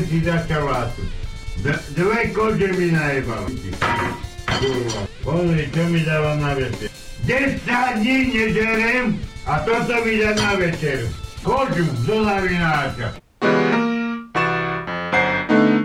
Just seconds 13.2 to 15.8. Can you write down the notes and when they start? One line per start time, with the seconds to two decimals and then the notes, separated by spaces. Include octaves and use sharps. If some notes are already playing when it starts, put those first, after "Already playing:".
13.42 C#3 E3 G3 G#3 B3 F#4
13.72 A#3 A#4
14.34 C2 E3 F#4 C#6 A6 E7
14.87 F2
15.12 G1 F#2 C5 F#5 C7
15.49 D3 A3 B3 D#4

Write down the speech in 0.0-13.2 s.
si za čalátu. D- dve kože mi najebal. Kurva. Pozri, čo mi dáva na večer. 10 dní nežerem a toto mi dá na večer. Kožu do lavináča.